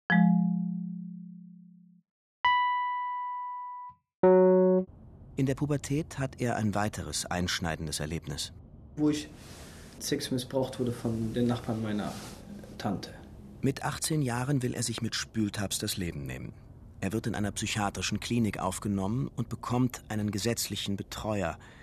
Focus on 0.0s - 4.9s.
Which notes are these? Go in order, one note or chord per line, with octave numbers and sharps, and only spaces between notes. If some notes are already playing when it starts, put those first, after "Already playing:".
F3 G#3
B5
F#3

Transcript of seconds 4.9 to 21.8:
In der Pubertät hat er ein weiteres einschneidendes Erlebnis. Wo ich Sex missbraucht wurde von den Nachbarn meiner Tante. Mit 18 Jahren will er sich mit Spültabs das Leben nehmen. Er wird in einer psychiatrischen Klinik aufgenommen und bekommt einen gesetzlichen Betreuer.